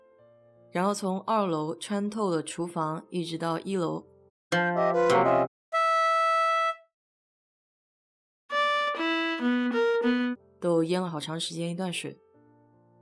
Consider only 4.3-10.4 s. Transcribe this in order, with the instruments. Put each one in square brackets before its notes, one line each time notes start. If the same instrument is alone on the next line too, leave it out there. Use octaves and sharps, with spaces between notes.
[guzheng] F3 [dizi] G6
[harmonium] G4 E5 [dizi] D#5
[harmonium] F4 [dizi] B4
[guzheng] C3 [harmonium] F#3 A#3 F#4
[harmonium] C#4 F4 D#5 [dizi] E5
[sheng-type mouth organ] E5
[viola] D5
E4
B3
A#4
B3